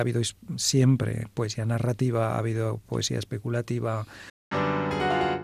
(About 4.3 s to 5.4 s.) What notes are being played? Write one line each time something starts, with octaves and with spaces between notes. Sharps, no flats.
F#2 D3 G3 B3 D4
G#4 G#5
F#4 F#5
F4 F5
F#4 F#5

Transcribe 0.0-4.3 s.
Ha habido siempre poesía narrativa, ha habido poesía especulativa.